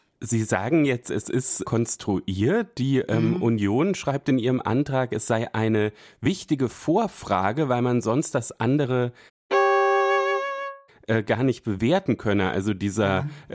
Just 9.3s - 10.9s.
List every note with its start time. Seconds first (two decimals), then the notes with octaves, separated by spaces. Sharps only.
9.51 G4 C#5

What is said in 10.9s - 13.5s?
äh, gar nicht bewerten könne. Also dieser, ja.